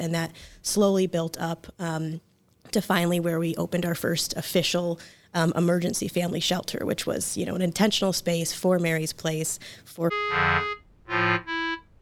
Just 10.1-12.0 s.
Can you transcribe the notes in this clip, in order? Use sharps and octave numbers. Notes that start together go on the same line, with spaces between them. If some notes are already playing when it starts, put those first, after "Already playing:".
Already playing: G#4
F2 D3 F3
A2 F3 F4
E4